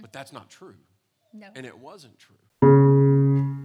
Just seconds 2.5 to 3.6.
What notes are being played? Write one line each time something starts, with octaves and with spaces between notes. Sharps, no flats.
C#3